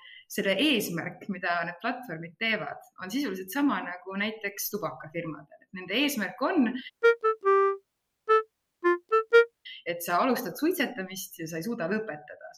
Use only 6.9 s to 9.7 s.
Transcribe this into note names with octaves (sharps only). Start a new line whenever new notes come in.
A#4
A4
G4
A4
F4
A4
A#4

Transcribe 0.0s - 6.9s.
selle eesmärk, mida need platvormid teevad, on sisuliselt sama nagu näiteks tubakafirmadel. Nende eesmärk on,